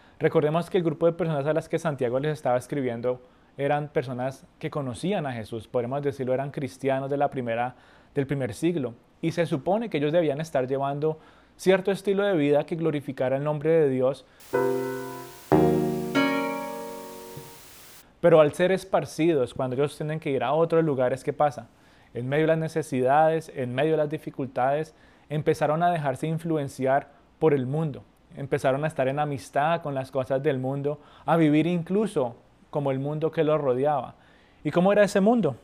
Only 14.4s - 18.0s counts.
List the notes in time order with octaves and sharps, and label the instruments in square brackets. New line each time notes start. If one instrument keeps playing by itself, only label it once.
[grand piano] C3 F4 B4
[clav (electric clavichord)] D#2 [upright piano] F#3 A#3
[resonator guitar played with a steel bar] C#4 A#4 D5